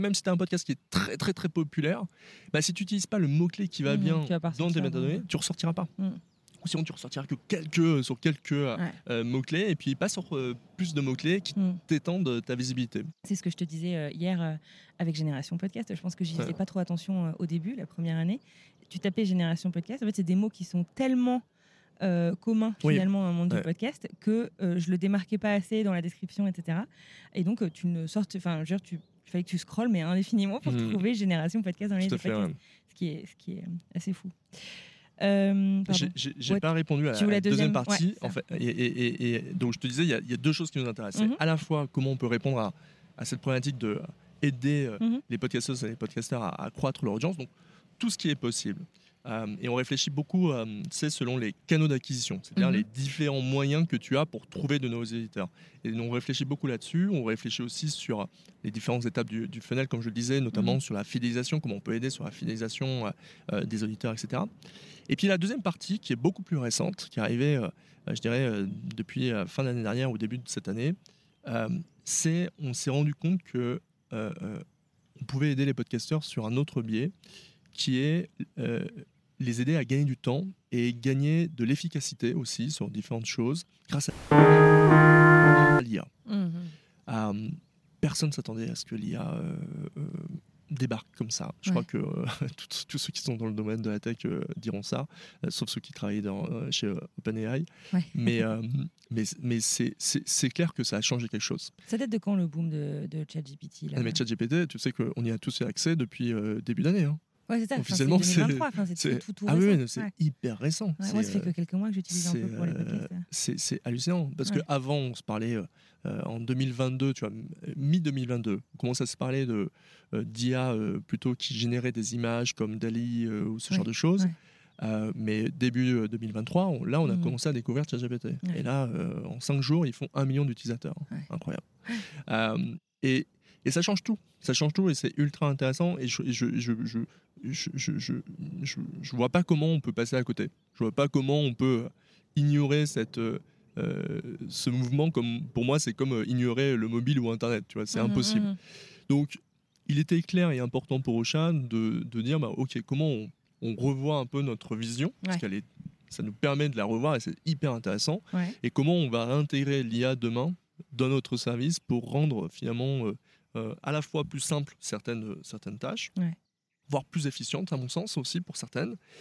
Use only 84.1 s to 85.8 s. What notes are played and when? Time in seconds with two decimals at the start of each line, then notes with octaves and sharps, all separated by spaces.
84.31 D3
84.38 D#3 G#4
84.87 F#4
84.90 D#3 F4
85.43 D3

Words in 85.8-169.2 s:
à l'IA. Mhm. Euh, personne s'attendait à ce que l'IA euh, euh, débarque comme ça. Je Ouais. crois que tous, ceux qui sont dans le domaine de la tech diront ça, sauf ceux qui travaillent dans, chez OpenAI. Ouais. Mais, mais, mais c'est- clair que ça a changé quelque chose. Ça date de quand le boom de, de ChatGPT Ah, mais ChatGPT, tu sais qu'on y a tous accès depuis début d'année. hein. Ouais, c'est ça. Enfin, officiellement, c'est c'est- 2023. Enfin, c'est tout, tout, ah oui, c'est Ouais. hyper récent. Ouais, moi, ça fait euh, que quelques mois que j'utilise un peu pour les euh, podcasts. c'est hallucinant parce que avant on se parlait euh, en 2022 tu vois mi 2022 on commence à se parler de euh, d'IA euh, plutôt qui générait des images comme Dali ou ce genre de choses mais début euh, 2023 on- là on a Mhm. commencé à découvrir ChatGPT et là en 5 jours ils font un million d'utilisateurs incroyable et et ça change tout, ça change tout et c'est ultra intéressant et je je, je, je, je, vois pas comment on peut passer à côté. Je vois pas comment on peut ignorer cette, euh, ce mouvement comme pour moi c'est comme euh, ignorer le mobile ou internet, tu vois, c'est Mhm, impossible. mhm. Donc il était clair et important pour Ocha de, de dire bah, ok comment on, on revoit un peu notre vision parce qu'elle est ça nous permet de la revoir et c'est hyper intéressant Ouais. et comment on va intégrer l'IA demain dans notre service pour rendre finalement euh, euh, à la fois plus simple certaines, certaines tâches Ouais. voire plus efficiente à mon sens aussi pour certaines.